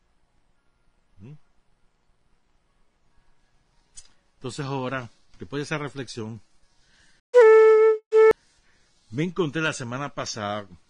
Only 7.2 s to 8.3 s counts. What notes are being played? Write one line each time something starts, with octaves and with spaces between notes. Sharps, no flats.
B4
A4
A4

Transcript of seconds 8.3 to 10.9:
me encontré la semana pasada